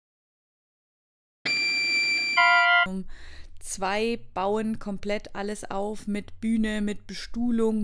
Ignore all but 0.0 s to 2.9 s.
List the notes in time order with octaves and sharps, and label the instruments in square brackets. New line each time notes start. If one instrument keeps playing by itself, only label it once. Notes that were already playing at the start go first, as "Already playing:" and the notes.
[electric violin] D7
[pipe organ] F5 B5 C6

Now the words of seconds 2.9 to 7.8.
um zwei, bauen komplett alles auf mit Bühne, mit Bestuhlung,